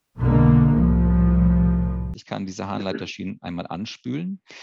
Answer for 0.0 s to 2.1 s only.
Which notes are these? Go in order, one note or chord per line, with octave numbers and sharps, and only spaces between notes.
B1 F#2 B2 D3 G#3 A#3
C2 A2 F3